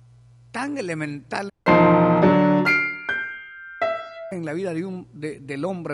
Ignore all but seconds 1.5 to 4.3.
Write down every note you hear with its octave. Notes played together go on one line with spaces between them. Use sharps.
E1 F3 D#4 C5 C7
D3 F#3 D4
F6 C7 D7
G6
E5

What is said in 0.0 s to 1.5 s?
tan elemental